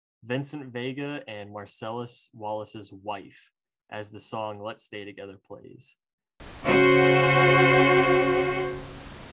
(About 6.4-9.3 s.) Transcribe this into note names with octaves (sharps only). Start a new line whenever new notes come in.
C#3 C#4 F#4 C5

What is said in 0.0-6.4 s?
Vincent Vega and Marcellus Wallace's wife, as the song "Let's Stay Together" plays.